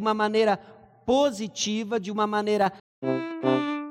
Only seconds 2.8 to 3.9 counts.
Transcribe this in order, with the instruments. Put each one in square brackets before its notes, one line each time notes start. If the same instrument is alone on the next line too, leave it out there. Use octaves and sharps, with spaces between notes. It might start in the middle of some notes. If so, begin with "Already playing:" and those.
[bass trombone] C3 [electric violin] E4
[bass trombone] C3 [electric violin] D4